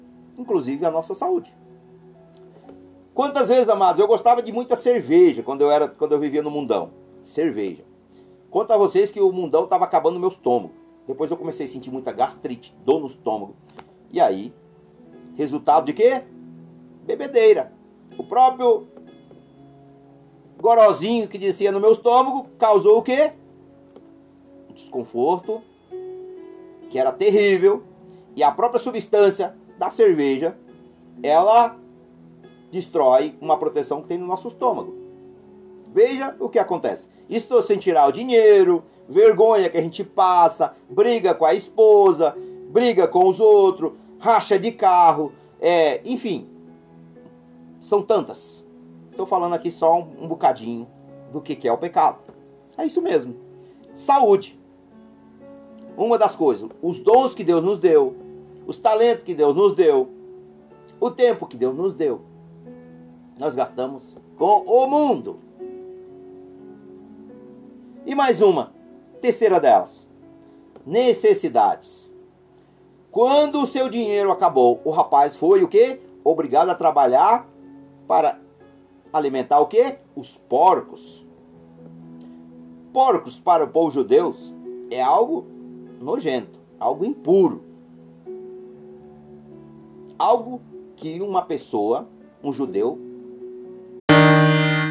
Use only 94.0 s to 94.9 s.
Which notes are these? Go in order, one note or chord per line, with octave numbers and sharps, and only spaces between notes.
D#3 D4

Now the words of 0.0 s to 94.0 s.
inclusive a nossa saúde. Quantas vezes, amados, eu gostava de muita cerveja quando eu era, quando eu vivia no mundão. Cerveja. Conto a vocês que o mundão estava acabando no meu estômago. Depois eu comecei a sentir muita gastrite, dor no estômago. E aí, resultado de quê? Bebedeira. O próprio gorozinho que descia no meu estômago causou o quê? Desconforto que era terrível. E a própria substância da cerveja, ela destrói uma proteção que tem no nosso estômago. Veja o que acontece. Isso sem tirar o dinheiro, vergonha que a gente passa, briga com a esposa, briga com os outros, racha de carro, é, enfim, são tantas. Estou falando aqui só um, um bocadinho do que, que é o pecado. É isso mesmo. Saúde. Uma das coisas, os dons que Deus nos deu, os talentos que Deus nos deu, o tempo que Deus nos deu, nós gastamos com o mundo. E mais uma, terceira delas, necessidades. Quando o seu dinheiro acabou, o rapaz foi o que? Obrigado a trabalhar para alimentar o que? Os porcos. Porcos para o povo judeu é algo nojento, algo impuro. Algo que uma pessoa, um judeu,